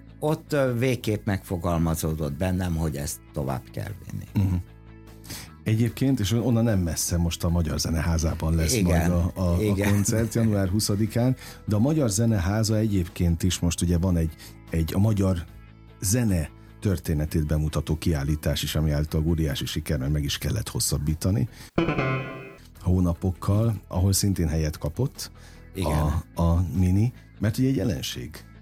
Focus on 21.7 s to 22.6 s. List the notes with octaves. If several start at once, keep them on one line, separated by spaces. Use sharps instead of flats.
E3
D3
C3